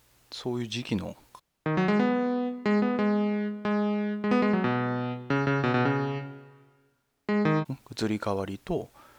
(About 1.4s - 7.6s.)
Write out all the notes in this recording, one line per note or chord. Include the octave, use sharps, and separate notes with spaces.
D#3
F#3
G#3
B3
G#3
B3
G#3
G#3
G#3
B3
G#3
F#3
B2
C#3
C#3
B2
B2
C#3
G#3
D#3